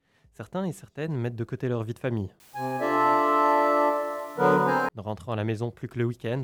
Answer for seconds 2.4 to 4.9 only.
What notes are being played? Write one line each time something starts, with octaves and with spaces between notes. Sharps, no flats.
C3 G#5
D4 F4 A4 D5 E5
D3 F#3 B3 A#4 B4
C4 C5 G#5 A#5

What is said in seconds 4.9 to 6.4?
ne rentrant à la maison plus que le week-end,